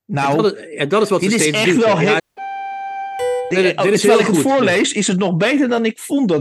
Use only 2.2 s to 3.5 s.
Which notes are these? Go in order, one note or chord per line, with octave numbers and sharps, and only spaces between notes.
G5
B4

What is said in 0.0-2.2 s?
Nou, en dat, is, en dat is wat dit is steeds echt wel heel, ja,